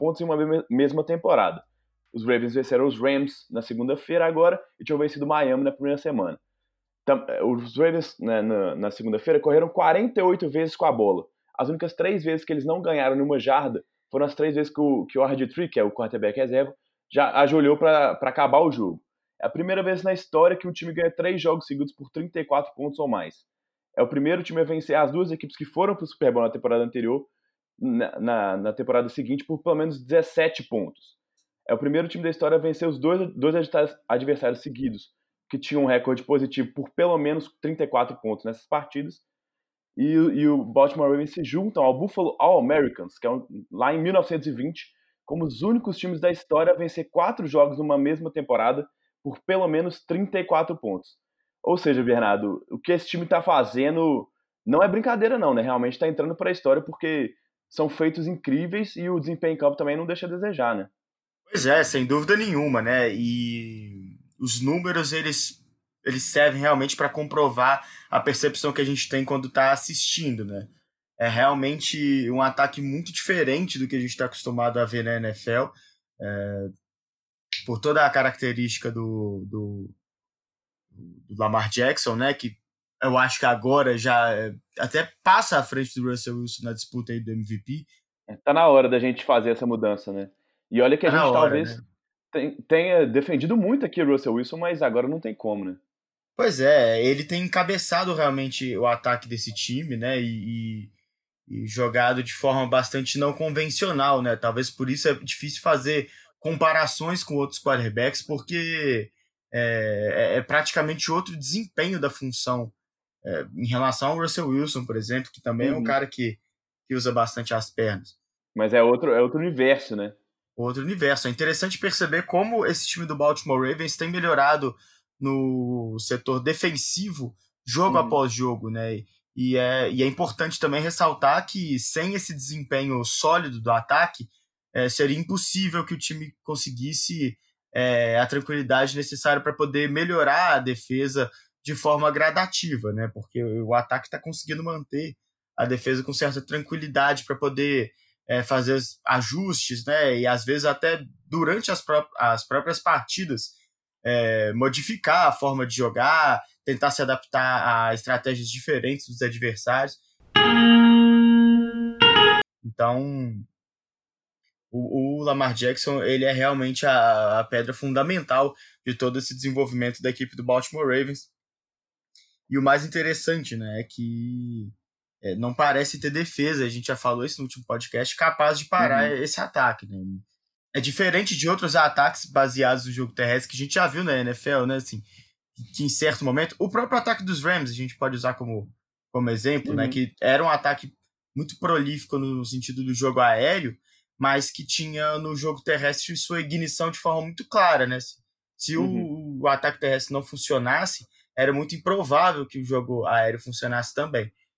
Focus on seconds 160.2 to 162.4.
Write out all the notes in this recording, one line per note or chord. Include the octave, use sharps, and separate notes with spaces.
G#4
A#3 A#4
A#4
G#4